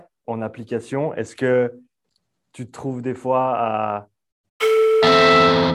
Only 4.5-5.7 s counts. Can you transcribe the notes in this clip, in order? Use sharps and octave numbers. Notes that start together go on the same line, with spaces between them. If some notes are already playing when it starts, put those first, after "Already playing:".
A4
E2 C4 E5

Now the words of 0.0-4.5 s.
en application. Est-ce que tu te trouves des fois à